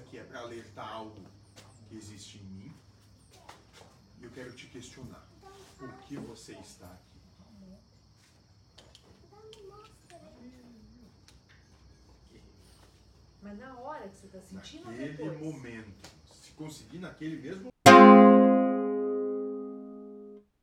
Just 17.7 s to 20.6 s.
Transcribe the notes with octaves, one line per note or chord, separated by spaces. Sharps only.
G#3 C4 F4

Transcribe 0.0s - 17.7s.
aqui é para alertar algo que existe em mim. E eu quero te questionar. Por que você está aqui? Mas na hora que você está sentindo ou Naquele depois? momento. Se conseguir naquele mesmo